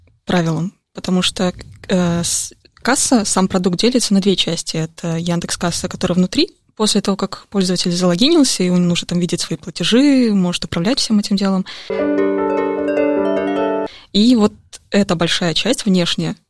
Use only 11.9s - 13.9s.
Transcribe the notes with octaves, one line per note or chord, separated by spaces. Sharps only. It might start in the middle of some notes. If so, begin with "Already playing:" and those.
Already playing: G3 A4 C#5
D4
G3 G4 A#4
A4
C#5
D4 G4 A#4
D4
D5
D4 A4 C#5
G3
E5
D4 A#4 D5
F5
A4 C#5 E5